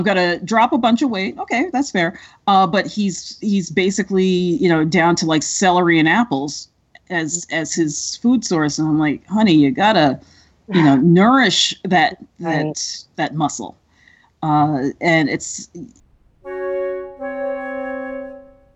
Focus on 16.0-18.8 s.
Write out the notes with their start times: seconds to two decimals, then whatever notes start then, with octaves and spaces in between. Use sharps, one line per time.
16.45 C#4 F#4 C#5
17.19 C4 C#5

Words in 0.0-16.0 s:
got to drop a bunch of weight. Okay that's fair. Uh, but he's he's basically you know down to like celery and apples as as his food source. And i'm like honey you gotta you know nourish that that right. that muscle. Uh, and it's